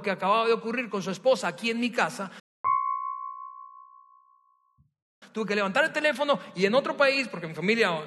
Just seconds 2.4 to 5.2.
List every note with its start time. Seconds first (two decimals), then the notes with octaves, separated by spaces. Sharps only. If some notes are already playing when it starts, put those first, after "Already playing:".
2.64 C6 C#6